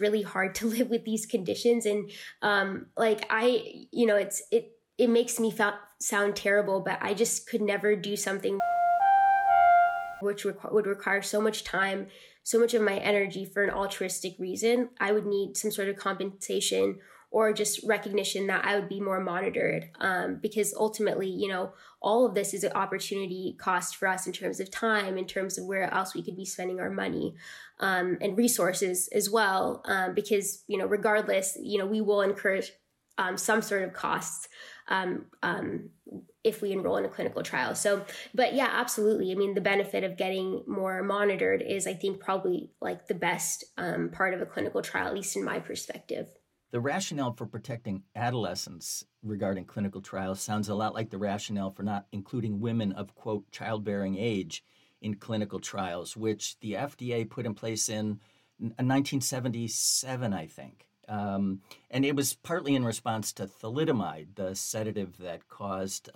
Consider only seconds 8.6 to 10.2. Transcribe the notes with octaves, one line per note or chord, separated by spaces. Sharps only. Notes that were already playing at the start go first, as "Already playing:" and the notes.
Already playing: F5
G5
F5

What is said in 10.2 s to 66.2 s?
which requ- would require so much time, so much of my energy for an altruistic reason. I would need some sort of compensation or just recognition that I would be more monitored. Um, because ultimately, you know, all of this is an opportunity cost for us in terms of time, in terms of where else we could be spending our money, um, and resources as well. Um, because, you know, regardless, you know, we will incur um, some sort of costs um, um, if we enroll in a clinical trial. So, but yeah, absolutely. I mean, the benefit of getting more monitored is, I think, probably like the best um, part of a clinical trial, at least in my perspective. The rationale for protecting adolescents regarding clinical trials sounds a lot like the rationale for not including women of, quote, childbearing age in clinical trials, which the FDA put in place in 1977, I think. Um, and it was partly in response to thalidomide, the sedative that caused